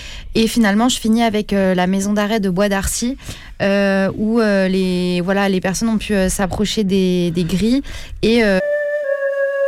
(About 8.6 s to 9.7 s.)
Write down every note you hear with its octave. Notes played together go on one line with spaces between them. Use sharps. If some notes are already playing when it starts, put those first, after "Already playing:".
Already playing: D5
C#5